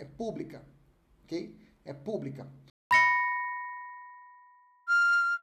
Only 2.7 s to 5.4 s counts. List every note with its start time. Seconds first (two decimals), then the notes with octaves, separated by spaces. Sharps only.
2.91 B5 A#6 C#7
4.88 F6